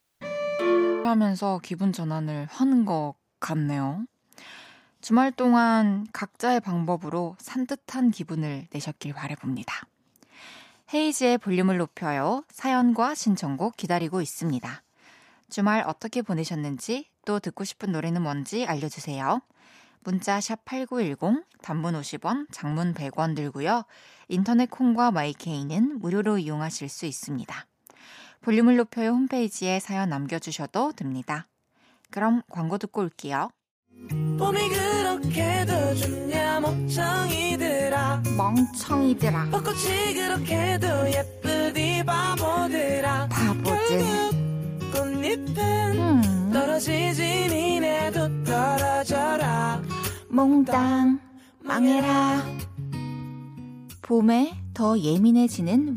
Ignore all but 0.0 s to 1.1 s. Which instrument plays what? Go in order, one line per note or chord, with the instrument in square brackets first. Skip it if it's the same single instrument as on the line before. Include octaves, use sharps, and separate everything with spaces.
[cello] D5
[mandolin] A3 [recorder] F4